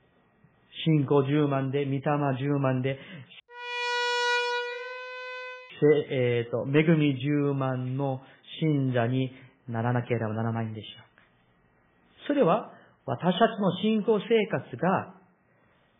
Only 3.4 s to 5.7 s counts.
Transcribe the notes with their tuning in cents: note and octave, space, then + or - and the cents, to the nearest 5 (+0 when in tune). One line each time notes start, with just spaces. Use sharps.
B4 -30
B4 +40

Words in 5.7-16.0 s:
えっ、ー、と、恵み10万の 信者にならなければならないんでしょうか。それは、私たちの信仰生活が、